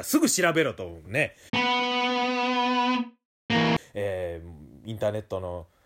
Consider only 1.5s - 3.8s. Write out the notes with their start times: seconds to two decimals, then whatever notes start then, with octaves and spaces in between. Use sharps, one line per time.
1.54 B3
3.50 E3 A#3